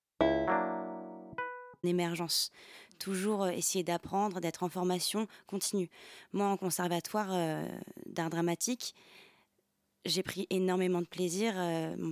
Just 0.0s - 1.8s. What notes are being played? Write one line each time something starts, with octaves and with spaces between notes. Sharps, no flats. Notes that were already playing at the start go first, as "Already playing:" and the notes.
C#2 E4
F#3 A#3 D4
B4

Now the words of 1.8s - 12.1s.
émergence, toujours essayer d'apprendre, d'être en formation continue. Moi, en conservatoire d'art dramatique, j'ai pris énormément de plaisir. mon